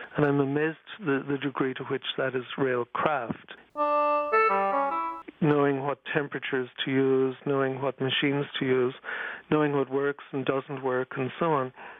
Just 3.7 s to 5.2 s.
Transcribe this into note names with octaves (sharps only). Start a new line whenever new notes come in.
D4
A4
G3
C#4
E4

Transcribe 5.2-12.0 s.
Knowing what temperatures to use, knowing what machines to use, knowing what works and doesn't work, and so on.